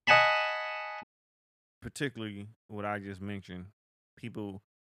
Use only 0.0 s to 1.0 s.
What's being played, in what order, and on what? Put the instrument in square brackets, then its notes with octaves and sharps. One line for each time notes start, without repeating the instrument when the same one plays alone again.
[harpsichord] D#5 F#5 G#5 A5 B5